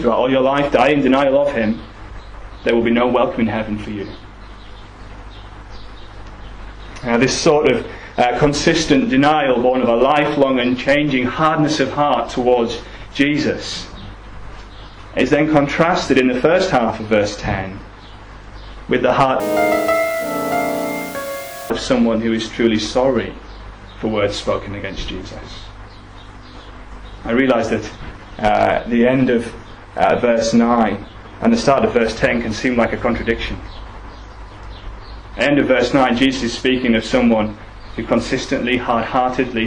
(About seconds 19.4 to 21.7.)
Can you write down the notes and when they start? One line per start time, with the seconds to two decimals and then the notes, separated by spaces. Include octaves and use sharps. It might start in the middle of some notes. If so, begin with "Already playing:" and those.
Already playing: A2 E3 G#3 B3 D#4
19.57 F5
19.72 E5
19.88 E5
20.20 F2 C#3 F3 A#3 D4
20.52 F5
21.15 C#5